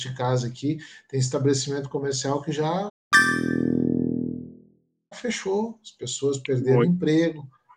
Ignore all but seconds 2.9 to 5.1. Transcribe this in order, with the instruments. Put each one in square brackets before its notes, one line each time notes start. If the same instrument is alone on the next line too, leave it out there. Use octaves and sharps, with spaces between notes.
[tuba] E1 [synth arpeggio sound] D6 G6 A6